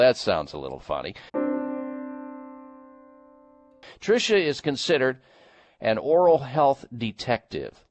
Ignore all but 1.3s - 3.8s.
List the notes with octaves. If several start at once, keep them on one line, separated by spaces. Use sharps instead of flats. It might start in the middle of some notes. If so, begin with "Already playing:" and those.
C4 D4